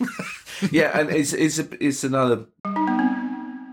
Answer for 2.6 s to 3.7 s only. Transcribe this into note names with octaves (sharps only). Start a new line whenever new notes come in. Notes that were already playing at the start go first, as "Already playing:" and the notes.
G3
D#4
B3
C4